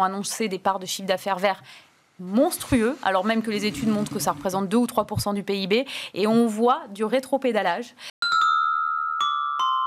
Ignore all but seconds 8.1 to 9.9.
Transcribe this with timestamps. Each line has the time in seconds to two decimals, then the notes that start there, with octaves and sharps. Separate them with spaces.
8.22 F6
8.32 E6
8.42 D#6
9.21 D6
9.60 C6